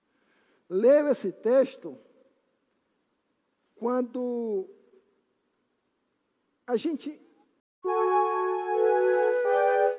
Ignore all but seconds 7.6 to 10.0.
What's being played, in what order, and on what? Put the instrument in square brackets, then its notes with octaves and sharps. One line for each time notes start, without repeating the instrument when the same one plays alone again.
[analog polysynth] F#4 A4 G#5 [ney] C#6
[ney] B4
[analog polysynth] G#4 D5 G5